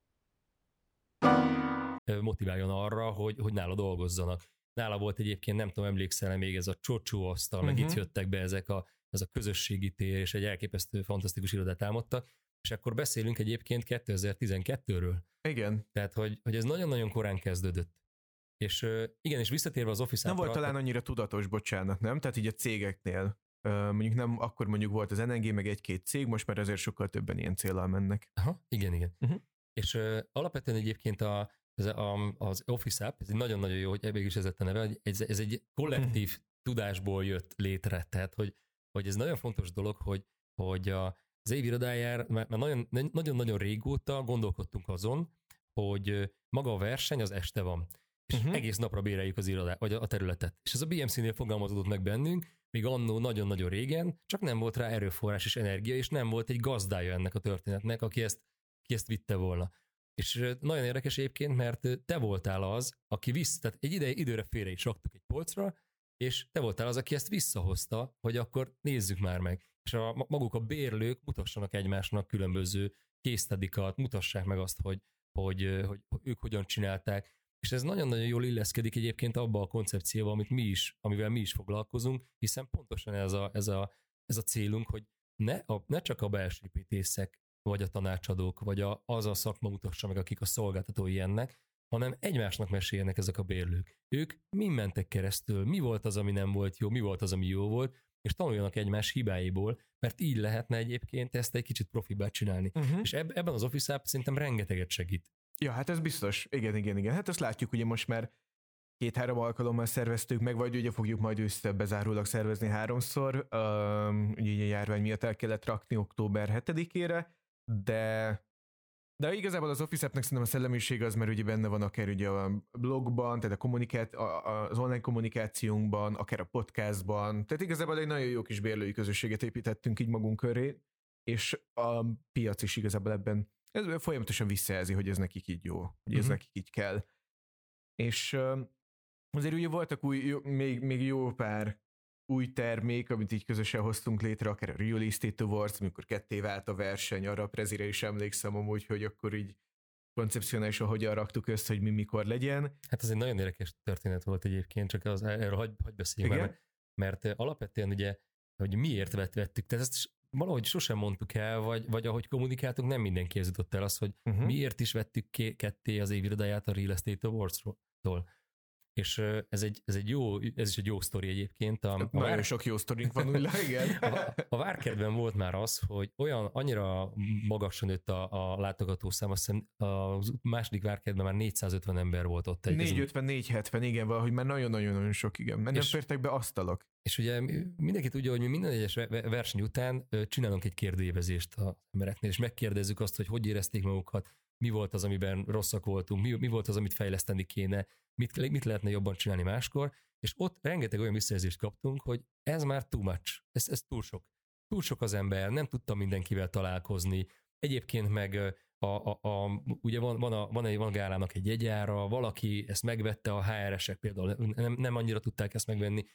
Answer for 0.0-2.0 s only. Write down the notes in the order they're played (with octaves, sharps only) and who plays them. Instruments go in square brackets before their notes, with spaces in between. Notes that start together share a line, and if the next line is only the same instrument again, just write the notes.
[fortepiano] F2 D#3 B3 D5 F#5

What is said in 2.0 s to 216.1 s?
motiváljon arra, hogy, hogy nála dolgozzanak. Nála volt egyébként, nem tudom, emlékszel még ez a csocsó asztal, uh-huh. meg itt mhm. jöttek be ezek a, ez a közösségi tér, és egy elképesztő, fantasztikus irodát álmodtak, és akkor beszélünk egyébként 2012-ről. Igen. Tehát, hogy, hogy ez nagyon-nagyon korán kezdődött. És igen, és visszatérve az office Nem volt talán annyira tudatos, bocsánat, nem? Tehát így a cégeknél, mondjuk nem, akkor mondjuk volt az NNG, meg egy-két cég, most már azért sokkal többen ilyen célral mennek. Aha, igen, igen. Uh-huh. És alapvetően egyébként a, ez a, az Office App, ez nagyon-nagyon jó, hogy ebből is ez a neve, ez, ez egy kollektív uh-huh. tudásból jött létre, tehát hogy, hogy ez nagyon fontos dolog, hogy, hogy a, az évirodájár, mert nagyon, nagyon-nagyon régóta gondolkodtunk azon, hogy maga a verseny az este van és uh-huh. egész napra béreljük az irodát, vagy a területet. És ez a BMC-nél fogalmazódott meg bennünk, még annó nagyon-nagyon régen, csak nem volt rá erőforrás és energia, és nem volt egy gazdája ennek a történetnek, aki ezt, aki ezt vitte volna. És nagyon érdekes egyébként, mert te voltál az, aki visz, tehát egy ide, időre félre is raktuk egy polcra, és te voltál az, aki ezt visszahozta, hogy akkor nézzük már meg. És a, maguk a bérlők mutassanak egymásnak különböző késztedikat, mutassák meg azt, hogy, hogy, hogy ők hogyan csinálták. És ez nagyon-nagyon jól illeszkedik egyébként abba a koncepcióba, amit mi is, amivel mi is foglalkozunk, hiszen pontosan ez a, ez a, ez a célunk, hogy ne, a, ne csak a belső építészek, vagy a tanácsadók, vagy a, az a szakma mutassa meg, akik a szolgáltatói ennek, hanem egymásnak meséljenek ezek a bérlők. Ők mi mentek keresztül, mi volt az, ami nem volt jó, mi volt az, ami jó volt, és tanuljanak egymás hibáiból, mert így lehetne egyébként ezt egy kicsit profibá csinálni. Uh-huh. És eb- ebben az Office App szerintem rengeteget segít. Ja, hát ez biztos. Igen, igen, igen. Hát ezt látjuk, ugye most már két-három alkalommal szerveztük meg, vagy ugye fogjuk majd össze bezárólag szervezni háromszor. Um, ugye a járvány miatt el kellett rakni október 7-ére, de de igazából az Office App-nek szerintem a szellemiség az, mert ugye benne van akár ugye a blogban, tehát a kommunikát, az online kommunikációnkban, akár a podcastban, tehát igazából egy nagyon jó kis bérlői közösséget építettünk így magunk köré, és a piac is igazából ebben ez folyamatosan visszajelzi, hogy ez nekik így jó, hogy ez uh-huh. nekik így kell. És azért ugye voltak új, jó, még, még jó pár új termék, amit így közösen hoztunk létre, akár a Real Estate Awards, amikor ketté vált a verseny, arra a prezire is emlékszem amúgy, hogy akkor így koncepcionálisan hogyan raktuk össze, hogy mi mikor legyen. Hát ez egy nagyon érdekes történet volt egyébként, csak az, erről hagy, hagy beszéljünk mert, mert alapvetően ugye, hogy miért vett, vettük, tehát ezt valahogy sosem mondtuk el, vagy, vagy ahogy kommunikáltunk, nem mindenki jutott el az, hogy uh-huh. miért is vettük ketté az évirodáját a Real Estate Awards-tól. És ez egy, ez egy jó, ez is egy jó sztori egyébként. A, a Nagyon vár... sok jó sztorink van, úgy igen. A, a Várkertben volt már az, hogy olyan, annyira magasan nőtt a, a látogatószám, azt hiszem a második Várkertben már 450 ember volt ott. 450-470, igen, valahogy már nagyon-nagyon sok, igen. Mert nem fértek be asztalok. És ugye mindenki tudja, hogy mi minden egyes verseny után csinálunk egy kérdévezést az embereknél, és megkérdezzük azt, hogy hogy érezték magukat, mi volt az, amiben rosszak voltunk, mi, mi volt az, amit fejleszteni kéne, mit, mit lehetne jobban csinálni máskor, és ott rengeteg olyan visszajelzést kaptunk, hogy ez már too much, ez, ez túl sok. túl sok az ember, nem tudtam mindenkivel találkozni, egyébként meg a, a, a, ugye van, van, a, van, egy, van gálának egy jegyára, valaki ezt megvette, a HR-esek például nem, nem annyira tudták ezt megvenni.